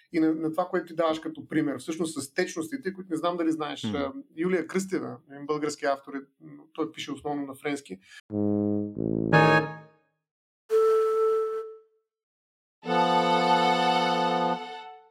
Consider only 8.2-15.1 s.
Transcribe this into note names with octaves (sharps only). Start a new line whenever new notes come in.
G#2
A1
D#3 D#4 A#4 C#5 G#5
A4
F3 B3 A4 F#5